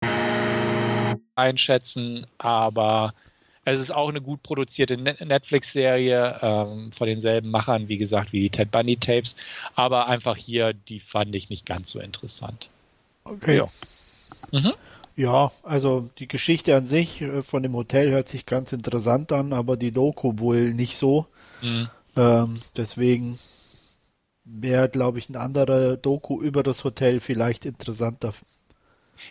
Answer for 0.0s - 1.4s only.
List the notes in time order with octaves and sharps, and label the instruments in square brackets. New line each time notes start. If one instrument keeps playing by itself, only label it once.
[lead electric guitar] A#2 G#3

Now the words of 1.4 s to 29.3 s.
einschätzen, aber es ist auch eine gut produzierte Netflix-Serie ähm, von denselben Machern, wie gesagt, wie die Ted Bundy Tapes, aber einfach hier, die fand ich nicht ganz so interessant. Okay. Ja. Mhm. Ja, also die Geschichte an sich äh, von dem Hotel hört sich ganz interessant an, aber die Doku wohl nicht so. Mhm. Ähm, deswegen wäre, glaube ich, ein anderer Doku über das Hotel vielleicht interessanter.